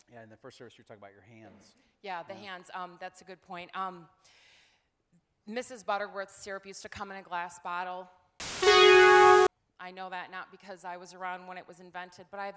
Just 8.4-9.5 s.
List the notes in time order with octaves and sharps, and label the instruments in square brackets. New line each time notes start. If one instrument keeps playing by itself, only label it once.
[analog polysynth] F#4 G#4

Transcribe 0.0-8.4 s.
Yeah, in the first service, you were talking about your hands. Yeah, the yeah. hands. Um, that's a good point. Um, Mrs. Butterworth's syrup used to come in a glass bottle.